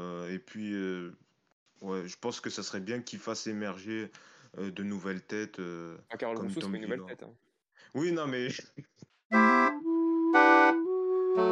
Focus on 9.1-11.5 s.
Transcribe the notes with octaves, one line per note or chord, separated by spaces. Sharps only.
A3 E4 G4 C5 E5
B3
D4
E4
D4 G4 B4 F#5
F#4
F#3 A3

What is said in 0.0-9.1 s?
et puis, euh, ouais, je pense que ça serait bien qu'il fasse émerger euh, de nouvelles têtes euh, Ah, Carole comme Rousseau, c'est Tom une nouvelle Villa. tête. hein. Oui, non, mais.